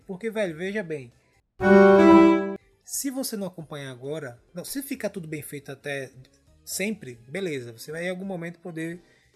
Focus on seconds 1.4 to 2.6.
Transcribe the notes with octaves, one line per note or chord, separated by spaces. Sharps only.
G3 F#4
E4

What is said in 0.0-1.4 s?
Porque, velho, veja bem,